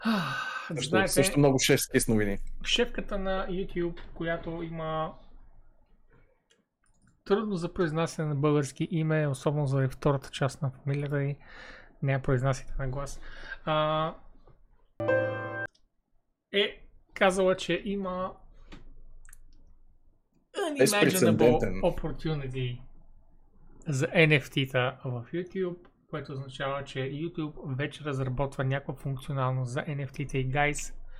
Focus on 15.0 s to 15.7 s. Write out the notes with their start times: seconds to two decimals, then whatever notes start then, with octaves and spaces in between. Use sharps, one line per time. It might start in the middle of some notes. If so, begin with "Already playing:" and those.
Already playing: A2 D5
15.08 C5